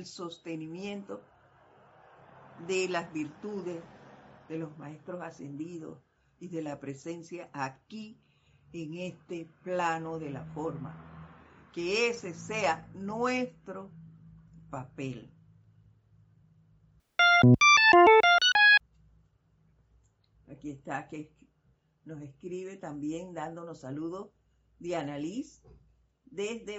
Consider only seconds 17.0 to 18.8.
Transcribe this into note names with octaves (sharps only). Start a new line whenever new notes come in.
F5
B2
D6
A5
F4
A4
F5
F#6
G#5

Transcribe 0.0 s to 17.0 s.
sostenimiento de las virtudes de los maestros ascendidos y de la presencia aquí en este plano de la forma. Que ese sea nuestro papel.